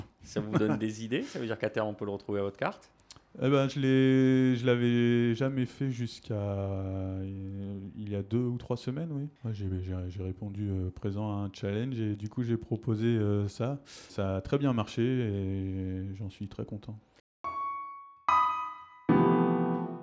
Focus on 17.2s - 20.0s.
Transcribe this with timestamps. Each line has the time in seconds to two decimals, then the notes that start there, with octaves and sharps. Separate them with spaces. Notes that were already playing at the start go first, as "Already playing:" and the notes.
17.44 C#6
18.28 B5 D#6
19.09 C3 E3 F3 A3 B3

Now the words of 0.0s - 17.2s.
Ça vous donne des idées? Ça veut dire qu'à terme, on peut le retrouver à votre carte? Eh ben, je l'ai, je l'avais jamais fait jusqu'à il y a deux ou trois semaines, oui. Moi, j'ai, j'ai, j'ai répondu euh, présent à un challenge et du coup j'ai proposé euh, ça. Ça a très bien marché et j'en suis très content.